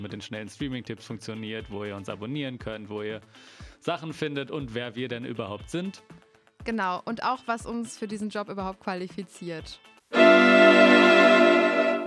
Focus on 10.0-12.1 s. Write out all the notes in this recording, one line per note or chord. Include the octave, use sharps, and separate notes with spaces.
G3 B3 D4 F4 E5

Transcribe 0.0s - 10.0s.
mit den schnellen Streaming-Tipps funktioniert, wo ihr uns abonnieren könnt, wo ihr Sachen findet und wer wir denn überhaupt sind. Genau, und auch was uns für diesen Job überhaupt qualifiziert.